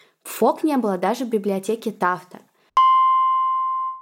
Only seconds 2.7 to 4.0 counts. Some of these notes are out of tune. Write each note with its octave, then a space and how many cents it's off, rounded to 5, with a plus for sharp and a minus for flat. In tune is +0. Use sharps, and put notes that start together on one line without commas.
C6 +0